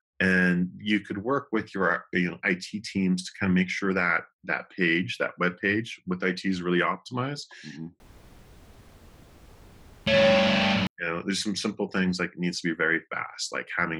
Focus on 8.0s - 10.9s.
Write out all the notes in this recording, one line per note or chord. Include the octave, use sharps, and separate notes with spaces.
G2 A3 C#5